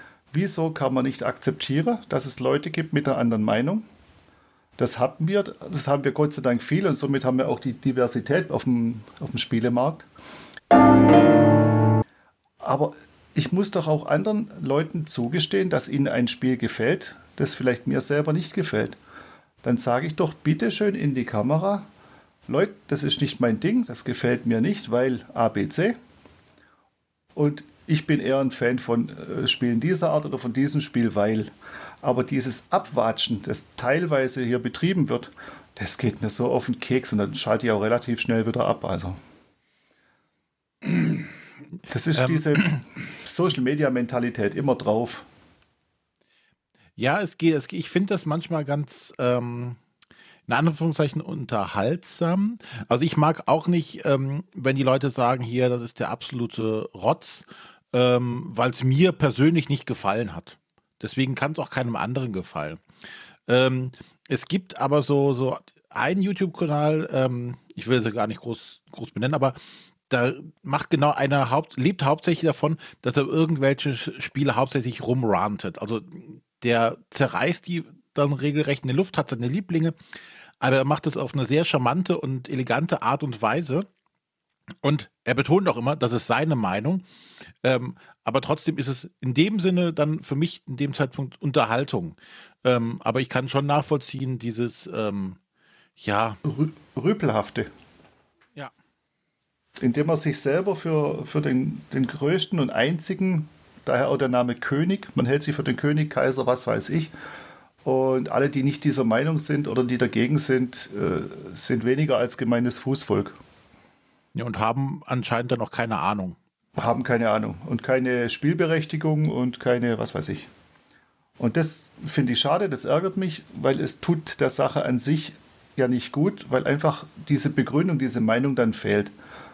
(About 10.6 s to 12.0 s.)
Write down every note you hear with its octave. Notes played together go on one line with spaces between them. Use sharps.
C2 A2 C#4 D4 A4 F5
D3 D#3 F4